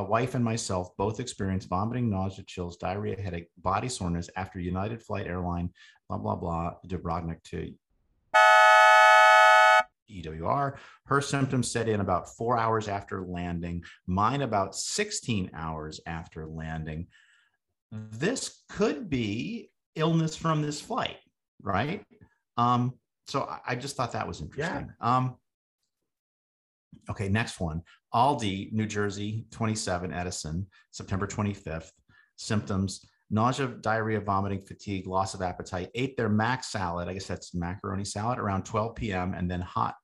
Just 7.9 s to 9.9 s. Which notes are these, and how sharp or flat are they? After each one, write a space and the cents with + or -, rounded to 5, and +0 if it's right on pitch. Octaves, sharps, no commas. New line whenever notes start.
D#5 +40 F#5 +0 A5 -30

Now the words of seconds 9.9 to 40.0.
EWR. Her symptoms set in about four hours after landing, mine about 16 hours after landing this could be illness from this flight, right? Um, so I, just thought that was interesting. Yeah. Um, okay, next one Aldi, New Jersey, 27 Edison, September 25th. Symptoms nausea, diarrhea, vomiting, fatigue, loss of appetite. Ate their mac salad, I guess that's macaroni salad, around 12 p.m., and then hot